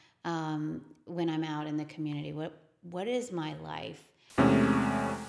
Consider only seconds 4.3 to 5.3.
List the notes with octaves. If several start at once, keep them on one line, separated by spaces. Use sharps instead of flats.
E2 C3 G#3 A3 C#4